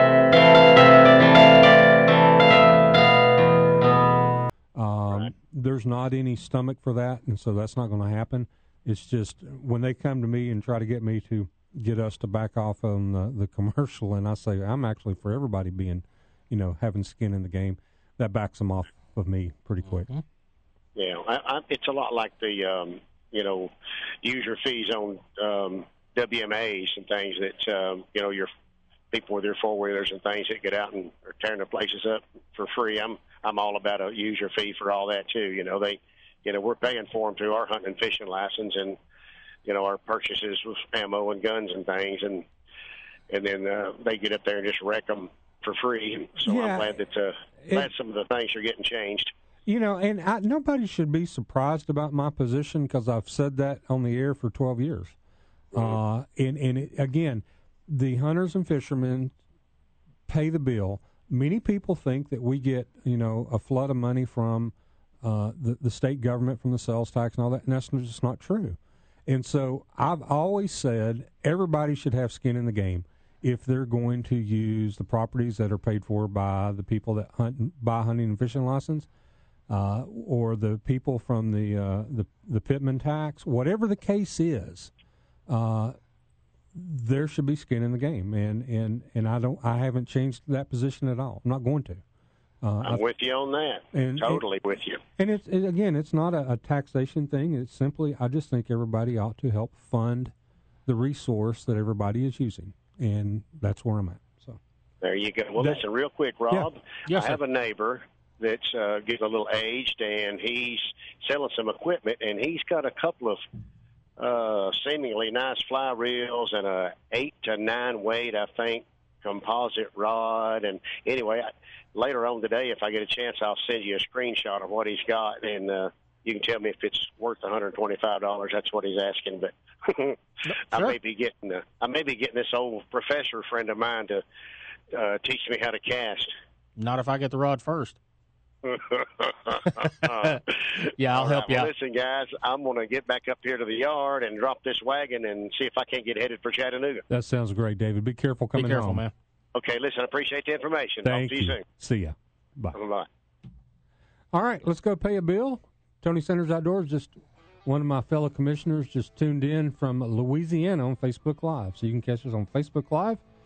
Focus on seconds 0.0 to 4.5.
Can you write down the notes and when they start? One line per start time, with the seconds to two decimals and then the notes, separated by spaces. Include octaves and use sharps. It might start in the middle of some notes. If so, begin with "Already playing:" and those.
Already playing: C3 E3 A3 E5
0.32 E3 A3 F5
0.54 F5
0.76 C3 E5
1.05 D5
1.20 E3 A3
1.35 F5
1.63 C3 D5
2.08 E3 A3
2.40 F5
2.50 E2 E5
2.94 B2 B3 F5
3.38 E2
3.81 B2 B3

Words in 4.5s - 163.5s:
Um, Right. There's not any stomach for that, and so that's not going to happen. It's just when they come to me and try to get me to get us to back off on the, the commercial, and I say I'm actually for everybody being, you know, having skin in the game. That backs them off of me pretty quick. Yeah, I, I, it's a lot like the um, you know user fees on um, WMAs and things that um, you know your people with their four wheelers and things that get out and are tearing the places up for free. I'm I'm all about a user fee for all that too. You know they you know we're paying for them through our hunting and fishing license and you know our purchases with ammo and guns and things and and then uh, they get up there and just wreck them for free. So Yeah. I'm glad that uh, glad some of the things are getting changed. You know, and I, nobody should be surprised about my position because I've said that on the air for 12 years. Uh, and and it, again, the hunters and fishermen pay the bill. Many people think that we get, you know, a flood of money from uh, the, the state government from the sales tax and all that, and that's just not true. And so I've always said everybody should have skin in the game if they're going to use the properties that are paid for by the people that hunt, buy hunting and fishing license uh, or the people from the, uh, the the Pittman tax, whatever the case is, uh, there should be skin in the game, and, and, and I don't I haven't changed that position at all. I'm not going to. Uh, I'm with you on that. And- totally with you. and it's it, again, it's not a, a taxation thing. It's simply I just think everybody ought to help fund the resource that everybody is using, and that's where I'm at. So There you go. Well, That- listen, real quick, Rob. Yes, I sir. have a neighbor that's uh, getting a little aged, and he's selling some equipment, and he's got a couple of uh, seemingly nice fly reels and a eight to nine weight, I think, composite rod. And anyway, I, later on today, if I get a chance, I'll send you a screenshot of what he's got, and uh, you can tell me if it's worth one hundred twenty-five dollars. That's what he's asking, but. I may be getting uh, I may be getting this old professor friend of mine to uh, teach me how to cast. Not if I get the rod first. Yeah, I'll All help right, you well, out. Listen, guys, I'm going to get back up here to the yard and drop this wagon and see if I can't get headed for Chattanooga. that sounds great, David. Be careful Be coming careful, home. man. Okay, listen, I appreciate the information. Thank Talk to you, soon. See ya. Bye. Bye. All right, let's go pay a bill. Tony Sanders Outdoors, just one of my fellow commissioners, just tuned in from Louisiana on Facebook Live. So you can catch us on Facebook Live,